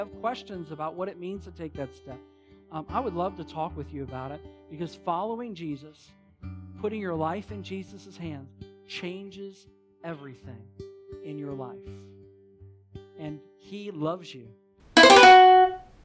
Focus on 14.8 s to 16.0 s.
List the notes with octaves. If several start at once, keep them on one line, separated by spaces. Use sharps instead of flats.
E4
C5
G4
B4
F#4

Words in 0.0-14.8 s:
have questions about what it means to take that step, um, I would love to talk with you about it because following Jesus, putting your life in Jesus' hands, changes everything in your life. And He loves you,